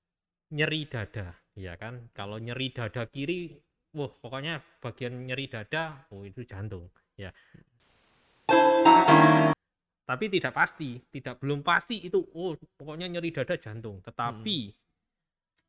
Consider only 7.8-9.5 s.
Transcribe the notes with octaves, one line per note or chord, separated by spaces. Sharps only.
E4 C5 A5
F2 F#3 E4 F#5 A#5
D#3 G3 A#3 C#4 D4 E4